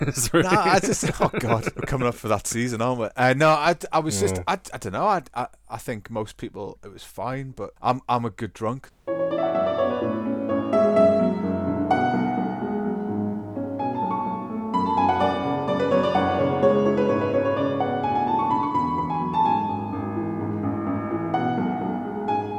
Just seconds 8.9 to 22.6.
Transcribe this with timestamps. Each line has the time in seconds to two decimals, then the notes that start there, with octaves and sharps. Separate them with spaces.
9.07 E3 C#5
9.19 C#5
9.31 E4 D5
9.38 E5
9.43 F#5
9.55 F#2 E5
9.66 D5
9.78 B3 C#5
9.90 B4
10.01 A2
10.25 C#4
10.49 A1 C#5
10.73 G#3 E5
10.96 F#2 E5
11.19 F#3
11.43 F#1
11.67 D3
11.90 B2 F#5
12.14 B1
12.38 B1
12.61 G#3
12.85 F#3
13.08 G#2
13.32 G#2
13.56 C#4
13.79 B2 G#5
13.95 A5
14.03 B1
14.11 C#6
14.26 B1
14.50 A3
14.74 F#2 B5
14.85 A5
14.97 F#1 G#5
15.09 F#5
15.20 F#1 D5
15.44 C#3
15.68 F#2 D5
15.80 B4
15.91 F#3 C#5
16.03 D5
16.15 F#1 F#5
16.38 C#3 C#5
16.62 G#3 C#5
16.85 E4 C#5
16.97 B4
17.09 G#2 C#5
17.21 B4
17.33 C#4 C#5
17.45 C#5
17.56 C#3 D5
17.80 B3 F#5
18.03 D2 G#5
18.15 G#5
18.27 E3 A5
18.39 C#6
18.50 D3 B5
18.63 C#6
18.74 E2 B5
18.98 E2 B5
19.10 G#5
19.21 F#3
19.33 A5
19.45 G#2 G#5
19.69 G#1
19.93 G#1
20.16 E3
20.40 G#2
20.63 A1
20.87 A1
21.11 E3
21.34 B2 F#5
21.58 B1
21.81 B1
22.05 G#3
22.28 G#2 G#5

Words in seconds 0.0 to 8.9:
really no, I just oh god, we're coming up for that season, aren't we? Uh, no, I, I was just Yeah. I, I don't know. I, I I think most people it was fine, but I'm I'm a good drunk,